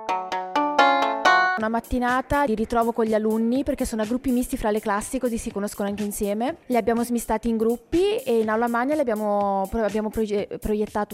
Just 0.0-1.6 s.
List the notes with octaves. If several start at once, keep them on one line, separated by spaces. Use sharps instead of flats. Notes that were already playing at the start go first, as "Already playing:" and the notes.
Already playing: A3
F#3
F#3
D4
C#4 F4
A3
F3 F#4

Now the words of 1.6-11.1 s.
una mattinata di ritrovo con gli alunni perché sono a gruppi misti fra le classi così si conoscono anche insieme. Li abbiamo smistati in gruppi e in aula magna abbiamo, abbiamo proiettato